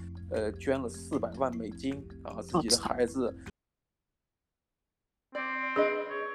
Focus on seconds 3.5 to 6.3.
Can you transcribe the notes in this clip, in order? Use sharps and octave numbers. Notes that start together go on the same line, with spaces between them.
C4 D5
D4 G#4 B4 D#5
C#5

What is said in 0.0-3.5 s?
呃，捐了四百万美金啊，自己的孩子，